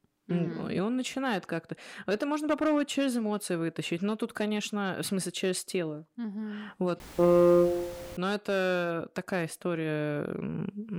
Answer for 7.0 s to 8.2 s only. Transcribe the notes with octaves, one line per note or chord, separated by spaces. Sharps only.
F3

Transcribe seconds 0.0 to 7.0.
Мгм. И он начинает как-то. Это можно попробовать через эмоции вытащить. Но тут, конечно, в смысле, через тело. Мгм. Вот,